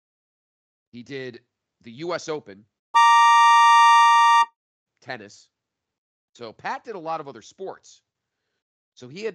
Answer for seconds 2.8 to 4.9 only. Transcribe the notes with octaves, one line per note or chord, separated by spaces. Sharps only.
A#5 D6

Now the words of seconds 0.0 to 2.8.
He did the US Open,